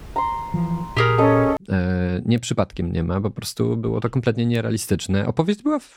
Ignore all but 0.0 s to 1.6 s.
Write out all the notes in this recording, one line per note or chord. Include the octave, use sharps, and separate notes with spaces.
A#5 C6
E3 F3
A#2 G4 G#4 A#4
C#4 A4 D#5